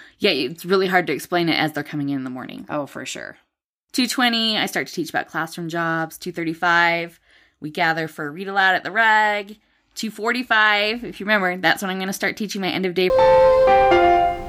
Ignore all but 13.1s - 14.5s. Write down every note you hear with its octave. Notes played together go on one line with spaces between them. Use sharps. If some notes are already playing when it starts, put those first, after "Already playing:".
Already playing: C5
A4 A5
G4 G5
F4 F5